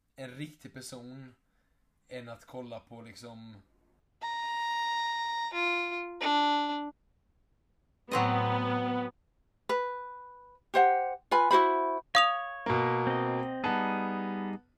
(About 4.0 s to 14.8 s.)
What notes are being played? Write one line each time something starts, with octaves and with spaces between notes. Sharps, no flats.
A#5
F4
D4
A2 F#3 B3 C4 D#5
B4
G4 C5 F#5
F4 B4 G#5 B5
E4 F#4 C5 B5
C#5 F5 D#6 F7
B2 A#3
C4 D#5
G3 B3 D#4 G#4 A5